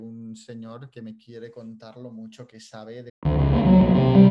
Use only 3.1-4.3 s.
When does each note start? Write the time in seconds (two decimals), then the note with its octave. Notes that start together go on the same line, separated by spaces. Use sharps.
3.25 D2
3.39 C#2
3.53 A#3
3.65 F#3
3.81 B1
3.95 C3
4.15 G3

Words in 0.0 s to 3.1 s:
un señor que me quiere contar lo mucho que sabe de